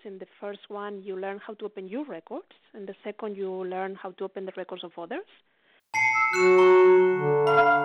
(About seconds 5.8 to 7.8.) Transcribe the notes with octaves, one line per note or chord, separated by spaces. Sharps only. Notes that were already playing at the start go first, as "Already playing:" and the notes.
A5 C7 C#7
E6
F#3 F#4 F#6 C#7 E7
A#5 C#6
D3
F5 B5